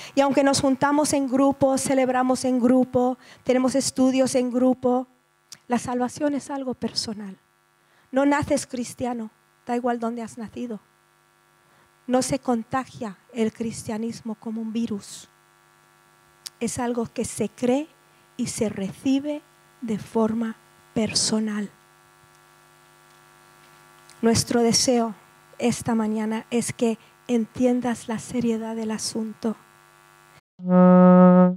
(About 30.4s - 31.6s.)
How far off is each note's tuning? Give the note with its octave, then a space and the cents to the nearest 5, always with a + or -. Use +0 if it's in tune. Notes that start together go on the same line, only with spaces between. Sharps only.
F#3 -35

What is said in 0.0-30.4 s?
Y aunque nos juntamos en grupo, celebramos en grupo, tenemos estudios en grupo, la salvación es algo personal. No naces cristiano, da igual dónde has nacido. No se contagia el cristianismo como un virus. Es algo que se cree y se recibe de forma personal. Nuestro deseo esta mañana es que entiendas la seriedad del asunto